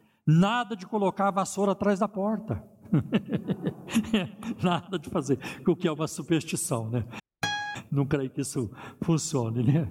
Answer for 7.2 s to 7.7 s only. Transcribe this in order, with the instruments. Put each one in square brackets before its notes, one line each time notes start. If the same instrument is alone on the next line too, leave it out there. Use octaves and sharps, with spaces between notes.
[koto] G#5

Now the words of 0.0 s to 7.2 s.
Nada de colocar a vassoura atrás da porta. Nada de fazer, o que é uma superstição, né?